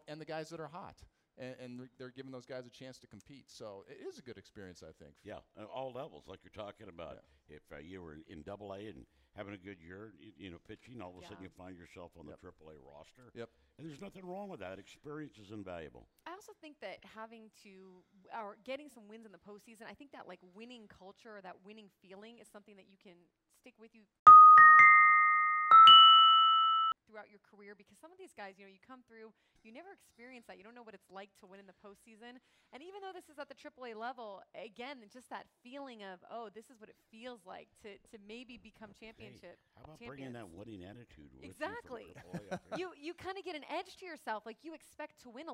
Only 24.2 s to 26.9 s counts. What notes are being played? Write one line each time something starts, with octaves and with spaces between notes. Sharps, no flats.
D#6
A#6
C7
E6
F#7